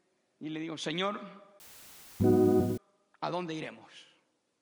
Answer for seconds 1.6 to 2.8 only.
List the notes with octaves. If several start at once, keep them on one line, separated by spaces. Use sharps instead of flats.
G#2 F#3 B3 D#4 F#4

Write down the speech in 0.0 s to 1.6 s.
Y le digo, Señor,